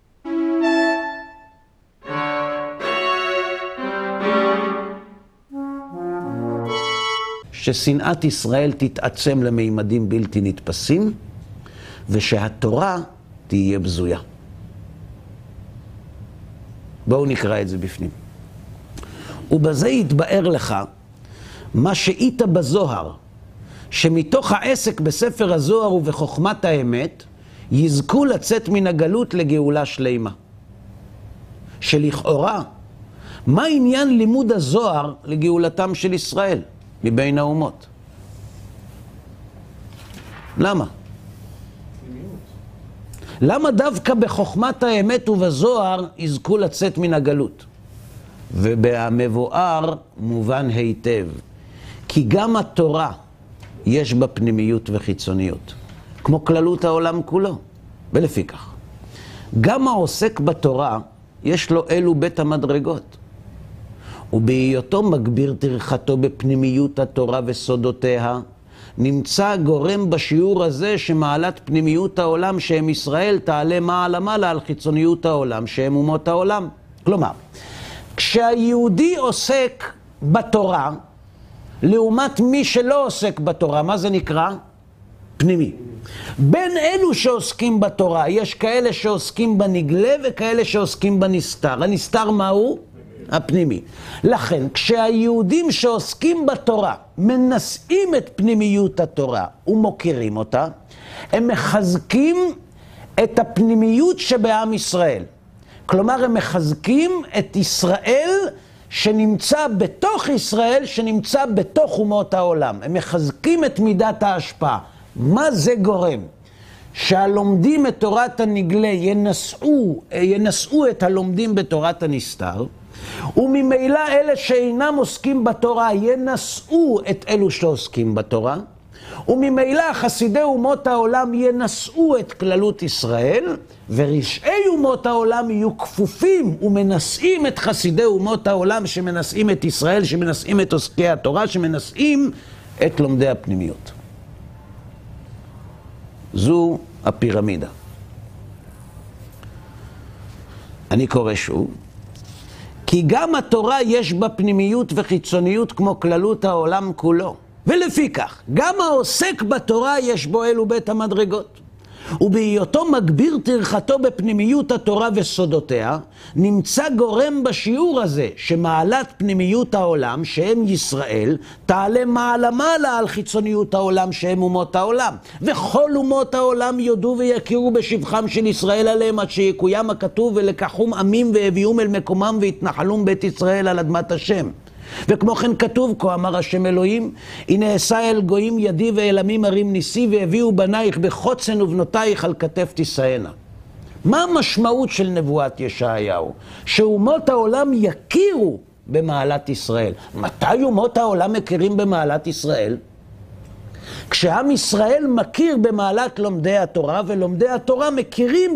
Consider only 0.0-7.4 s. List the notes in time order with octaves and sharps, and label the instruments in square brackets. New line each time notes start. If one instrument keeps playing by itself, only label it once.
[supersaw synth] C#4 E4
[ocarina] E5 [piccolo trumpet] A5
[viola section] D3 C#5
F#4 C#5 E5
G3 C4
G3 A3 C#4 F#4 G#4
[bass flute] C#4
F3
[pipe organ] A#2 [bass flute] C#4
[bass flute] A4 [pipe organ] B5 C#6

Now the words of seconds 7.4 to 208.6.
ששנאת ישראל תתעצם למימדים בלתי נתפסים, ושהתורה תהיה בזויה. בואו נקרא את זה בפנים. ובזה יתבאר לך מה שאית בזוהר, שמתוך העסק בספר הזוהר ובחוכמת האמת, יזכו לצאת מן הגלות לגאולה שלימה. שלכאורה, מה עניין לימוד הזוהר לגאולתם של ישראל מבין האומות? למה? למה דווקא בחוכמת האמת ובזוהר יזכו לצאת מן הגלות? ובמבואר מובן היטב, כי גם התורה יש בה פנימיות וחיצוניות, כמו כללות העולם כולו, ולפיכך. גם העוסק בתורה, יש לו אלו בית המדרגות. ובהיותו מגביר טרחתו בפנימיות התורה וסודותיה, נמצא גורם בשיעור הזה שמעלת פנימיות העולם שהם ישראל תעלה מעלה מעלה על חיצוניות העולם שהם אומות העולם. כלומר, כשהיהודי עוסק בתורה, לעומת מי שלא עוסק בתורה, מה זה נקרא? פנימי. בין אלו שעוסקים בתורה, יש כאלה שעוסקים בנגלה וכאלה שעוסקים בנסתר. הנסתר מהו? הפנימי. לכן, כשהיהודים שעוסקים בתורה מנשאים את פנימיות התורה ומוקירים אותה, הם מחזקים את הפנימיות שבעם ישראל. כלומר, הם מחזקים את ישראל שנמצא בתוך ישראל, שנמצא בתוך אומות העולם. הם מחזקים את מידת ההשפעה. מה זה גורם? שהלומדים את תורת הנגלה ינשאו, ינשאו את הלומדים בתורת הנסתר, וממילא אלה שאינם עוסקים בתורה ינשאו את אלו שעוסקים בתורה, וממילא חסידי אומות העולם ינשאו את כללות ישראל, ורשעי אומות העולם יהיו כפופים ומנשאים את חסידי אומות העולם שמנשאים את ישראל, שמנשאים את עוסקי התורה, שמנשאים את לומדי הפנימיות. זו הפירמידה. אני קורא שוב. כי גם התורה יש בה פנימיות וחיצוניות כמו כללות העולם כולו. ולפיכך, גם העוסק בתורה יש בו אלו בית המדרגות. ובהיותו מגביר טרחתו בפנימיות התורה וסודותיה, נמצא גורם בשיעור הזה שמעלת פנימיות העולם, שהם ישראל, תעלה מעלה מעלה על חיצוניות העולם, שהם אומות העולם. וכל אומות העולם יודו ויכירו בשבחם של ישראל עליהם, עד שיקוים הכתוב ולקחום עמים והביאום אל מקומם והתנחלום בית ישראל על אדמת השם. וכמו כן כתוב, כה אמר השם אלוהים, הנה אשא אל גויים ידי ואל עמים הרים ניסי, והביאו בנייך בחוצן ובנותייך על כתף תישאנה. מה המשמעות של נבואת ישעיהו? שאומות העולם יכירו במעלת ישראל. מתי אומות העולם מכירים במעלת ישראל? כשעם ישראל מכיר במעלת לומדי התורה, ולומדי התורה מכירים